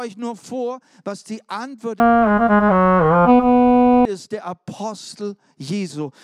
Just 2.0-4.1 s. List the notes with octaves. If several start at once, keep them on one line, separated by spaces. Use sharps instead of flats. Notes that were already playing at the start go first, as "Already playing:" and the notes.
Already playing: A#3
G#3
A#3
G#3
G#3
F#3
D#3
F3
B3
B3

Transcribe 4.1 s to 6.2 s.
ist der Apostel Jesu.